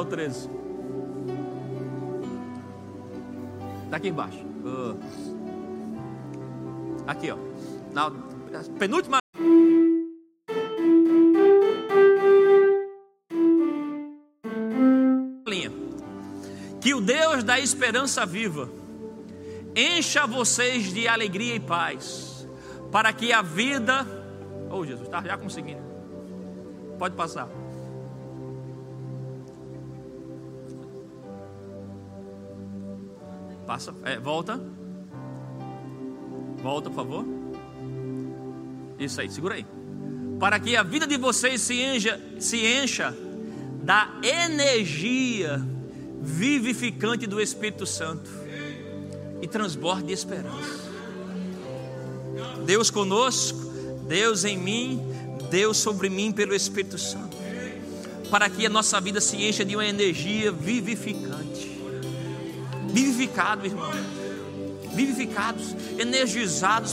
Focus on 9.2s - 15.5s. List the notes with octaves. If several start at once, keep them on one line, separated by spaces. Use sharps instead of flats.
E4
A4
E4
E4
G4
A4
G4
G4
E4
D4
A3
C4